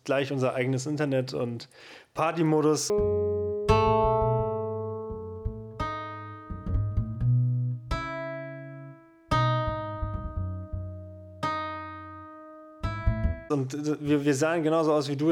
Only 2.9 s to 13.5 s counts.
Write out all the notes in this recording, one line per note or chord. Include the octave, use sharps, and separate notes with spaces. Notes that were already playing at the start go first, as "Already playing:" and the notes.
Already playing: G#3
F#2
G#2 A3
A2
B2
B2
G#2
F#2
A2
G#2 D#4
F#2
F#2
G#2
A2
B2
C#3 E4
B2 D#4
G#2
G#2
F#2
E2
F#2
F#2
D#4
G#2 E4
A2
E2